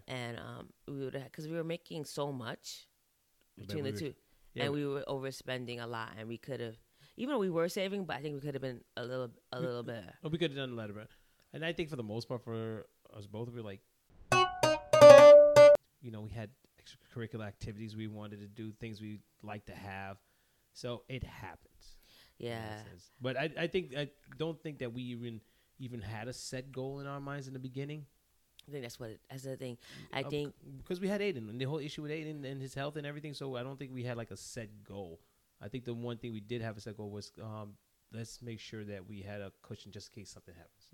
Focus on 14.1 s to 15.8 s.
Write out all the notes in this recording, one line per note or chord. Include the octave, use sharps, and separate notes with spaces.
F#4
D#4
D#4
D4
C#4
D4
D4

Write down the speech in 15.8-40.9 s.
you know, we had extracurricular activities we wanted to do, things we like to have, so it happens. Yeah. But I, I think I don't think that we even even had a set goal in our minds in the beginning. I think that's what it, that's the thing. I Uh, think because we had Aiden and the whole issue with Aiden and his health and everything. So I don't think we had like a set goal. I think the one thing we did have a set goal was um, let's make sure that we had a cushion just in case something happens.